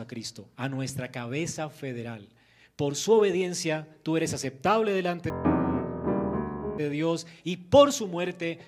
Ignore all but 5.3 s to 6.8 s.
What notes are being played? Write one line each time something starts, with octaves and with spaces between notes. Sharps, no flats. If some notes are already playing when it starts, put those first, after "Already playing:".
Already playing: F1
E2 C3 D#3 F#3
E1
D#2 C#3 E3 G3
D2
G#3